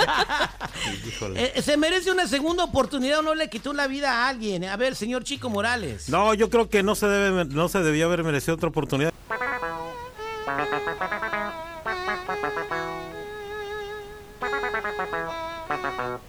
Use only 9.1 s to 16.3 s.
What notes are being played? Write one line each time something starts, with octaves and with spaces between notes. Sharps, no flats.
A3 B4
B3
C#4
B3
E3
A4
C#3
D3 G#4
D3
E3
F#3 E4
G#3
A3
G#3
A3 F#4
G#3
F#3 G#4
D3
E3
E3 F#4
G#4
B3 G#4
C#4
B3
A3
G#3 G#4
F#3
E3
E4
D3 F#4
C#3
B2